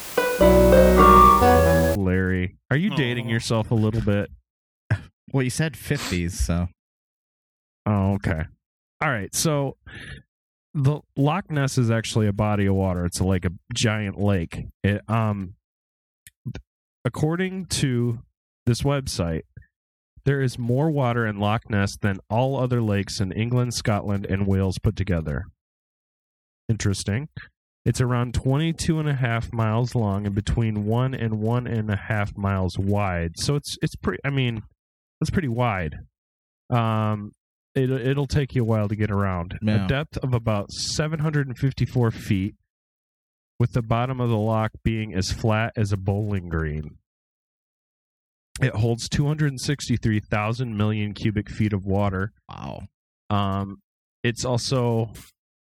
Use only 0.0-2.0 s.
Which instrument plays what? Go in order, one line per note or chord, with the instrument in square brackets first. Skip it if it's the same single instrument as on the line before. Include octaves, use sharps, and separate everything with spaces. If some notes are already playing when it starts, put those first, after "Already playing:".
[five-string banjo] B4
[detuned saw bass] B1 [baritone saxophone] F#3 [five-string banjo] E4 D5
[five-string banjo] C5 D#5
[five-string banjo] D#3 G3 A#4 [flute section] A#5 C#6 D6
[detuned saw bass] E2 [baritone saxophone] B3 [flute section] C#5
[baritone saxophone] E3